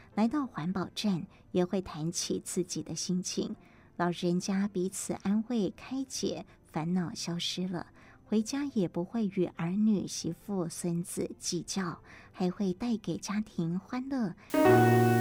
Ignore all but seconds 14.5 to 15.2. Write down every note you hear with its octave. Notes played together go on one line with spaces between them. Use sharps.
D#4
A#2 F#4